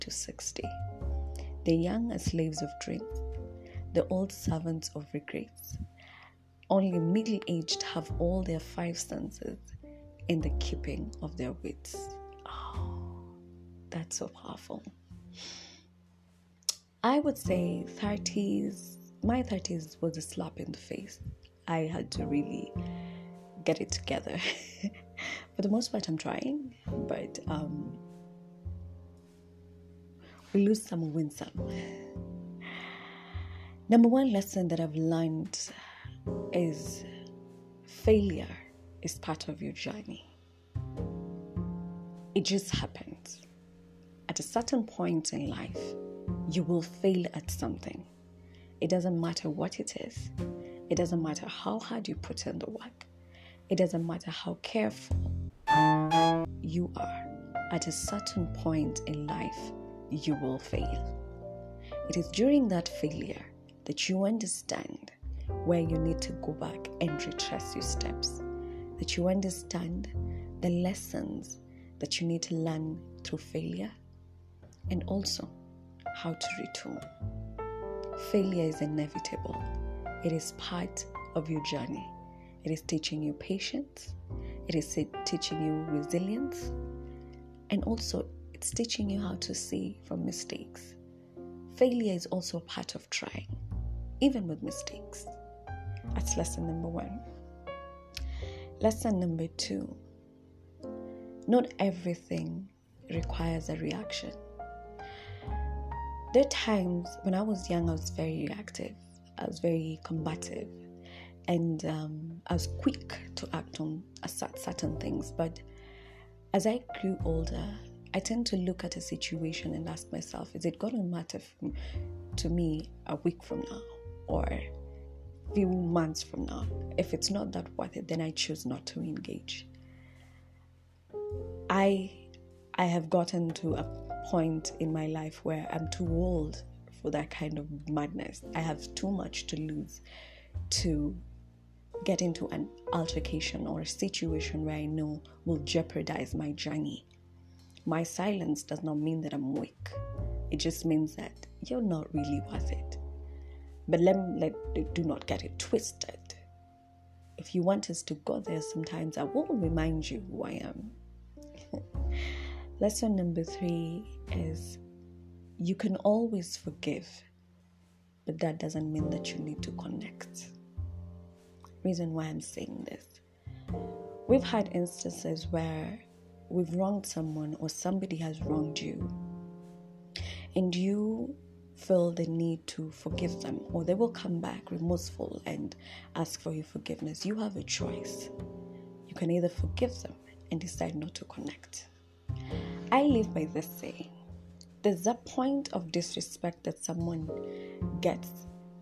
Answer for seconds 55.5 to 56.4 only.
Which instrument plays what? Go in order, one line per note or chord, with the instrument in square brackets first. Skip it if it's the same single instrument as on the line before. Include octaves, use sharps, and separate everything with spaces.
[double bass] D#3 [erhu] A5
[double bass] E3 [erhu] G#5